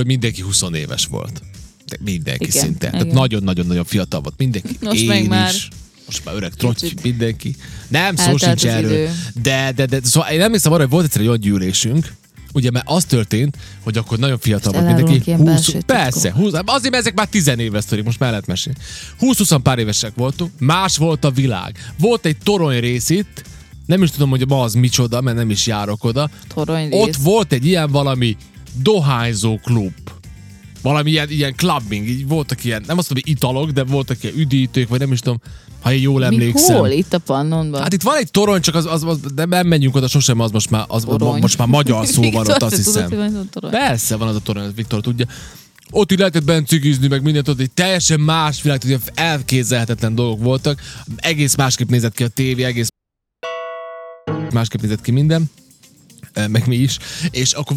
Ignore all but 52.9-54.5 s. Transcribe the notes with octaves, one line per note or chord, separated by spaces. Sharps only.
B4 E5 C#6
A2 D#3 E3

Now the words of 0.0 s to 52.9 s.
hogy mindenki 20 éves volt. De mindenki Igen, szinte. Tehát igen. nagyon-nagyon-nagyon fiatal volt mindenki. Most Én meg is. Most már öreg trotty, kicsit mindenki. Nem, szó eltelt sincs erről. idő. De, de, de, szóval én emlékszem arra, hogy volt egyszer egy olyan gyűlésünk, Ugye, mert az történt, hogy akkor nagyon fiatal volt mindenki. elárulok ilyen 20, belső titkot. persze, 20, azért, mert ezek már tizenéves sztorik, most már lehet mesélni. 20-20 pár évesek voltunk, más volt a világ. Volt egy torony rész itt, nem is tudom, hogy ma az micsoda, mert nem is járok oda. Torony Ott rész. volt egy ilyen valami dohányzó klub. Valami ilyen, ilyen clubbing, így voltak ilyen, nem azt mondom, hogy italok, de voltak ilyen üdítők, vagy nem is tudom, ha én jól Mi, emlékszem. hol? Itt a pannonban? Hát itt van egy torony, csak az, az, az de nem menjünk oda sosem, az most már, az, Torony. most már magyar szó van ott, azt hiszem. van az? Persze van az a torony, az Viktor tudja. Ott így lehetett bent cigizni, meg mindent, ott egy teljesen más világ, hogy elképzelhetetlen dolgok voltak. Egész másképp nézett ki a tévé, egész